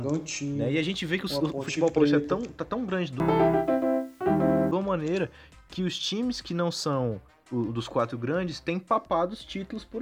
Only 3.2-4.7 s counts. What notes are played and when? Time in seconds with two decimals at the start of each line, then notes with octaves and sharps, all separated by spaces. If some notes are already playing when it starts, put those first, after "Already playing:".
Already playing: C2 C3 E3
3.28 A4
3.39 E4 G4
3.53 E4 G4
3.68 C4 E4
3.82 C4 E4
4.21 F#4
4.26 D#2 D#3 G3 E4 G4
4.40 C4 E4